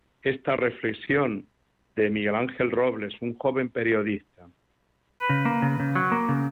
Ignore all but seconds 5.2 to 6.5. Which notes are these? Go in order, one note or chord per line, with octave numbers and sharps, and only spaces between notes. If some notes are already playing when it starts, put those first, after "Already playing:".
Already playing: B4
C#3
A#3
C#3
C#3
F#3
A#3
C#3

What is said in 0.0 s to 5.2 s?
esta reflexión de Miguel Ángel Robles, un joven periodista.